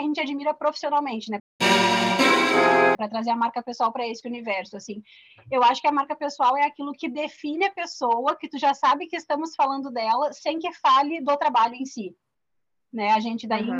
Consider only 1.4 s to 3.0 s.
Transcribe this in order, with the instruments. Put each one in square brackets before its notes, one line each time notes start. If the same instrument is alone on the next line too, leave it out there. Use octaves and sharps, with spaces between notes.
[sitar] A2 F#3 G3
[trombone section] G#1 G2 [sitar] B3 C4 E4
[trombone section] C3 F3 G#4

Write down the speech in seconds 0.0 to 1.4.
gente admira profissionalmente, né?